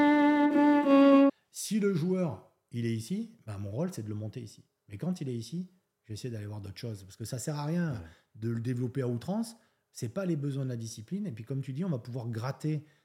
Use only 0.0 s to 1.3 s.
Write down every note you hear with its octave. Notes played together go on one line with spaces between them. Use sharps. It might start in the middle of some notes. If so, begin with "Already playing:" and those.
Already playing: D4
D4
C#4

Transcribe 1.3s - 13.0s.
Si le joueur, il est ici, ben, mon rôle, c'est de le monter ici. Mais quand il est ici, j'essaie d'aller voir d'autres choses. Parce que ça sert à rien Ouais. de le développer à outrance. C'est pas les besoins de la discipline. Et puis, comme tu dis, on va pouvoir gratter